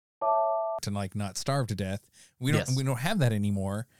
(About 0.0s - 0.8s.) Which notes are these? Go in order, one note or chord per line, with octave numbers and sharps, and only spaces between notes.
C#5 E5 A5 D6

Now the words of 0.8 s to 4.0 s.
to like not starve to death. We don't Yes. we don't have that anymore